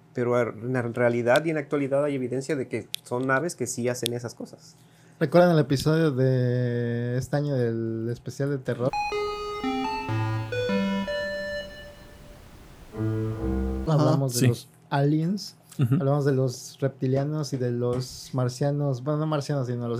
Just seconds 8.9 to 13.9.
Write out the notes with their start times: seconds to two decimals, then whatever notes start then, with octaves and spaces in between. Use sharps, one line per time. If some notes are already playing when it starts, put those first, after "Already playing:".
8.93 G#5
9.12 G#4
9.64 C4
9.84 A5
10.09 A2
10.52 B4
10.69 G3
11.08 D5
12.93 A2
13.36 C2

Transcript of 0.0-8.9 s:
Pero en realidad y en la actualidad hay evidencia de que son naves que sí hacen esas cosas. ¿Recuerdan el episodio de este año del especial de terror?